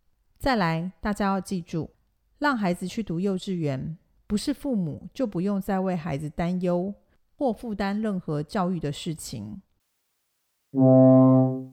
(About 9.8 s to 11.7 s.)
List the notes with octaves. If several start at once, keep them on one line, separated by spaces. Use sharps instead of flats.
C3